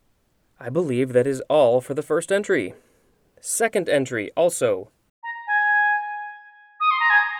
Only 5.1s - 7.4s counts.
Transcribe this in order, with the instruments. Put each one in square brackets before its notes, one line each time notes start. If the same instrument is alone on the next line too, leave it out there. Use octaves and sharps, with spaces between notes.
[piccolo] A#5
G#5
D#6
C6
A#5
G#5